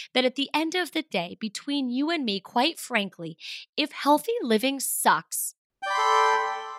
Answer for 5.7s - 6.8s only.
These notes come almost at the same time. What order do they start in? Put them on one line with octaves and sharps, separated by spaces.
G5 D5 B5 C6 A4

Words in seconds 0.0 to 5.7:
that at the end of the day, between you and me, quite frankly, if healthy living sucks,